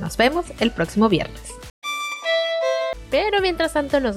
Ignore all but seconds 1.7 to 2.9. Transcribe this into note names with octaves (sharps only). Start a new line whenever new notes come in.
D6
E5
C5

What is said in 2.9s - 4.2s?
Pero mientras tanto nos